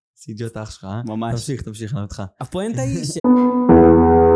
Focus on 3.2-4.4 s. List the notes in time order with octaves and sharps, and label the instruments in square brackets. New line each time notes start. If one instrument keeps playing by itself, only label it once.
[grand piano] B3
E2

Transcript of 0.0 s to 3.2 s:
סיג'ות אח שלך, אה? ממש. תמשיך, תמשיך, אני אותך. הפואנטה היא